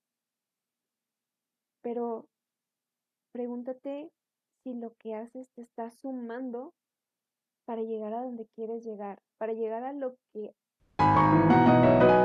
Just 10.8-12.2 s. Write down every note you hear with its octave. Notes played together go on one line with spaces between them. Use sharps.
G#1 G#5 B5
G#1 A#5 C#6
E3
B2 F#5 A#5
B2 D#5 F#5
B1 C#5 E5
F#3 B4 D#5
G#5